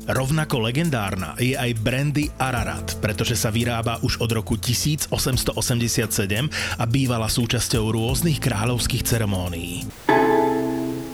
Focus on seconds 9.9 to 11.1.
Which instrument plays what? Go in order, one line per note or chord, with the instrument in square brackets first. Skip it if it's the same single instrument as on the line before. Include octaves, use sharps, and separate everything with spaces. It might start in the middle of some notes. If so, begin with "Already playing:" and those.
[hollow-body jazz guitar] C3 E4 G#4 A4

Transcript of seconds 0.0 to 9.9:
Rovnako legendárna je aj brandy Ararat, pretože sa vyrába už od roku 1887 a bývala súčasťou rôznych kráľovských ceremónií.